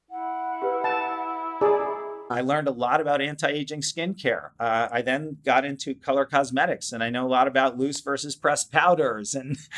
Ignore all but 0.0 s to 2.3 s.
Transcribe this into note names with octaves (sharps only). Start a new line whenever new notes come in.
E4 F#5
G4 B4
A5
G#4 D5 A#5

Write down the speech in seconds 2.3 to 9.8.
I learned a lot about anti-aging skincare. Uh, I then got into color cosmetics, and I know a lot about loose versus pressed powders and